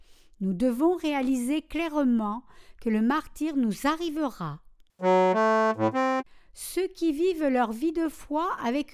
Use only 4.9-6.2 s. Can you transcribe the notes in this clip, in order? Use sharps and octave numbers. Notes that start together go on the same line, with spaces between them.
F#3
A3
A2
C4